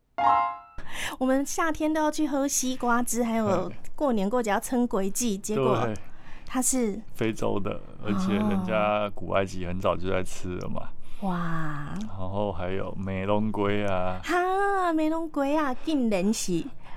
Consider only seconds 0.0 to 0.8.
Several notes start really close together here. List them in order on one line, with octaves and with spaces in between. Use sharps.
F5 G#5 A#5 C6 E6